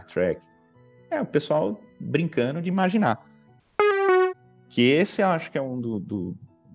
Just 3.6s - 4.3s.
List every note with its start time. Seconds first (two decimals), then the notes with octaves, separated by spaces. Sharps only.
3.79 G#4
3.91 G4
4.09 F#4